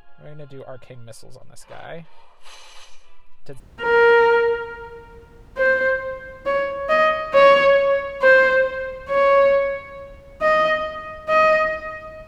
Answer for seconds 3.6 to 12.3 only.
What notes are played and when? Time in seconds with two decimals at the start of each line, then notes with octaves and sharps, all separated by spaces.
3.81 A#4
5.57 C5
6.46 C#5
6.89 D#5
7.34 C#5
8.22 C5
9.09 C#5
10.41 D#5
11.29 D#5